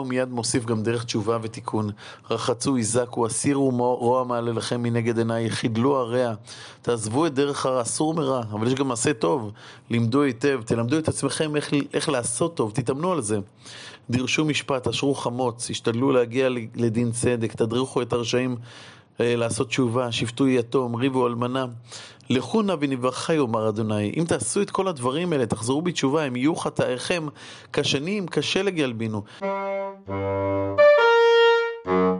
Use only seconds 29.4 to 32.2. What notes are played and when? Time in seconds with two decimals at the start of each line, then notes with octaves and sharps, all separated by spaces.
29.41 G3
30.08 G2
30.77 D5
30.98 A#4
31.87 F#2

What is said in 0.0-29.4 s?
מיד מוסיף גם דרך תשובה ותיקון. רחצו, היזקו, הסירו רוע מעלליכם מנגד עיניי, חידלו הרע. תעזבו את דרך הרע, אסור מרע, אבל יש גם מעשה טוב. לימדו היטב, תלמדו את עצמכם איך, איך לעשות טוב, תתאמנו על זה. דירשו משפט, אשרו חמוץ, השתדלו להגיע לדין צדק, תדריכו את הרשעים לעשות תשובה, שפטו יתום, ריבו אלמנה. לכו נא ונברכה יאמר אדוני. אם תעשו את כל הדברים האלה, תחזרו בתשובה, הם יהיו חטאיכם כשנים, כשלג ילבינו.